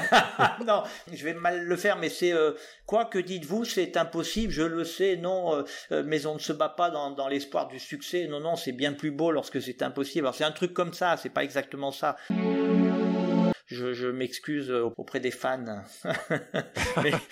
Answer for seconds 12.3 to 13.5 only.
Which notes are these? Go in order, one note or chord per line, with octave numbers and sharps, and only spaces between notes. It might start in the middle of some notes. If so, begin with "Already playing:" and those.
Already playing: F#3 A3 C#4
F3 A3 C#4 A4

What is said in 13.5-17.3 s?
Je, je m'excuse auprès des fans, mais